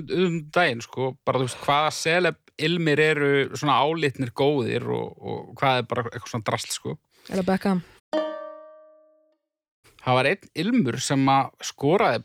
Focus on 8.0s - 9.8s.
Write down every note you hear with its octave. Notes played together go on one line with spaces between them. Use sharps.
D#4 D5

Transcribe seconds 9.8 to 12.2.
Það var einn ilmur sem að skoraði